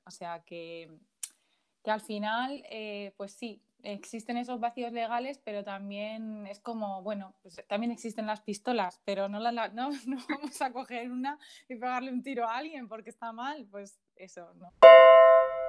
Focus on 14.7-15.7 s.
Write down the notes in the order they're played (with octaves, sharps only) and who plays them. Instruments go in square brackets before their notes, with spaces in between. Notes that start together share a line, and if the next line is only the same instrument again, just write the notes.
[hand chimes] C5 E5 C6